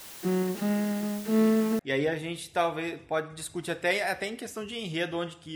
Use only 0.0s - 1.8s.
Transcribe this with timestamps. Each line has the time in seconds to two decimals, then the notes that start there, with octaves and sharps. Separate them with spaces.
0.24 F#3
0.58 G#3
1.28 A3